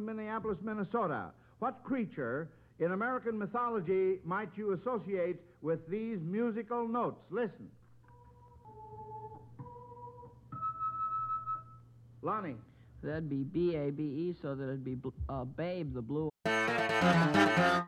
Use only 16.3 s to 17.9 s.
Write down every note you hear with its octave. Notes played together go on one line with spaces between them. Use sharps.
A2 A3
A#2 A#3
A2 A3
A2 A3
F2 F3
E2 E3
D3
G2 G3
A2 A3
F2 F3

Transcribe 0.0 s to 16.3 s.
of Minneapolis, Minnesota. What creature in American mythology might you associate with these musical notes? Listen. Lonnie. That'd be B A B E, so that it'd be uh, Babe, the blue